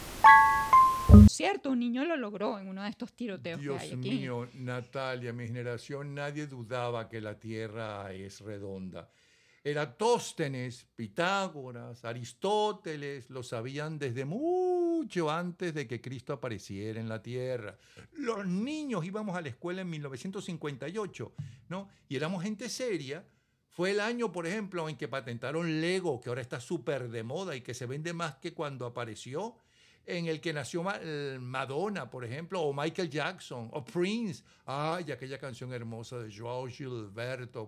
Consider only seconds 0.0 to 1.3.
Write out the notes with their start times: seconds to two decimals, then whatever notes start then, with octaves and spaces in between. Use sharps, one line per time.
0.24 A5 C#6 G#6 B6
0.73 C6
1.09 D2 G2 G#3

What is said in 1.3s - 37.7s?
cierto, un niño lo logró en uno de estos tiroteos que Dios hay aquí. mío, Natalia, mi generación, nadie dudaba que la Tierra es redonda. Eratóstenes, Pitágoras, Aristóteles lo sabían desde mucho antes de que Cristo apareciera en la Tierra. Los niños íbamos a la escuela en 1958, ¿no? Y éramos gente seria. Fue el año, por ejemplo, en que patentaron Lego, que ahora está súper de moda y que se vende más que cuando apareció en el que nació Ma- Madonna, por ejemplo, o Michael Jackson, o Prince. Ay, aquella canción hermosa de Joao Gilberto